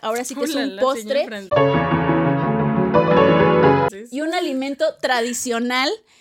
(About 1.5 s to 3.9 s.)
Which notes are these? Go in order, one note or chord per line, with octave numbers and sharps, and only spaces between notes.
D5
C#3 A4 C#5
E2
E2
E3
C#3
D2
D2
F#3
E3 B4 D5
F#2 D5
A4 C#5
E3
G#4 B4
F#2
C#3 G#4 B4